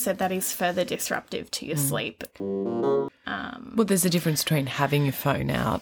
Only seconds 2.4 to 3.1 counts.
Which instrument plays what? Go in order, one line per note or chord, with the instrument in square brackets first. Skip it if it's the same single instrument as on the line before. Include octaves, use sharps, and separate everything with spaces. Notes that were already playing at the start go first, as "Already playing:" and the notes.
Already playing: [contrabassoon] G2
A#2
C#3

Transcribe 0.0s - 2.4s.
said, that is further disruptive to your mm. sleep.